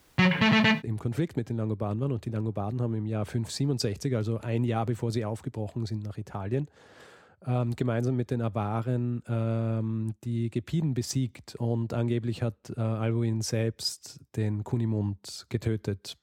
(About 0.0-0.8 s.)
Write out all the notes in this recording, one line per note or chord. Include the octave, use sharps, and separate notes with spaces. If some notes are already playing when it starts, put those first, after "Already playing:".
F#3
A3
A3
A3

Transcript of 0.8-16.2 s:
im Konflikt mit den Langobarden waren. Und die Langobarden haben im Jahr 567, also ein Jahr bevor sie aufgebrochen sind nach Italien, ähm, gemeinsam mit den Awaren ähm, die Gepiden besiegt und angeblich hat äh, Albuin selbst den Kunimund getötet